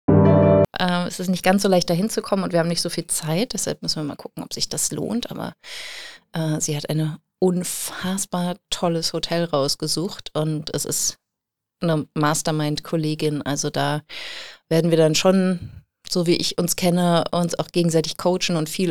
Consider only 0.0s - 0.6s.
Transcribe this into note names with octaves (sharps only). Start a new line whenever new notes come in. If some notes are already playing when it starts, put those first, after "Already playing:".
G2 D#3 G3
D5 E5
D5 E5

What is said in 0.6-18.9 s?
Äh, es ist nicht ganz so leicht, da hinzukommen und wir haben nicht so viel Zeit, deshalb müssen wir mal gucken, ob sich das lohnt. Aber äh, sie hat ein unfassbar tolles Hotel rausgesucht und es ist eine Mastermind-Kollegin. Also da werden wir dann schon, so wie ich uns kenne, uns auch gegenseitig coachen und viel